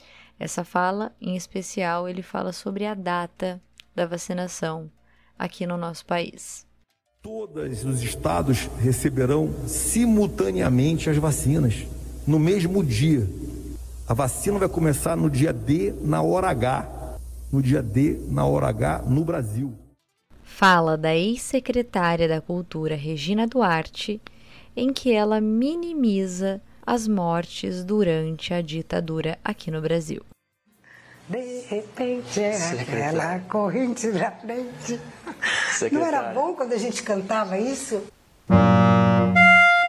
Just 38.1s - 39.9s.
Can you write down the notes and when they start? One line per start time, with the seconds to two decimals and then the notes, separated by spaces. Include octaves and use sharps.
38.50 G2 A#2 F#3
39.36 F5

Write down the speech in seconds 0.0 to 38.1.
Essa fala, em especial, ele fala sobre a data da vacinação aqui no nosso país. Todos os estados receberão simultaneamente as vacinas, no mesmo dia. A vacina vai começar no dia D, na hora H. No dia D, na hora H, no Brasil. Fala da ex-secretária da Cultura Regina Duarte, em que ela minimiza as mortes durante a ditadura aqui no Brasil. De repente é aquela corrente da frente. Não era bom quando a gente cantava isso?